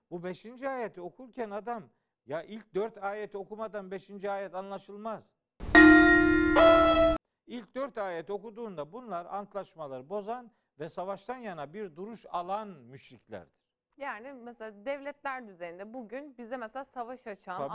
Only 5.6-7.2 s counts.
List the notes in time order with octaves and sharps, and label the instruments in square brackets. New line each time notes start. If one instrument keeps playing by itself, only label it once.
[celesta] D#4 [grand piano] F4 A#6
[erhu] E5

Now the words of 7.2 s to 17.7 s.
İlk 4 ayet okuduğunda bunlar antlaşmaları bozan ve savaştan yana bir duruş alan müşriklerdir. Yani mesela devletler düzeyinde bugün bize mesela savaş açan, Tabii.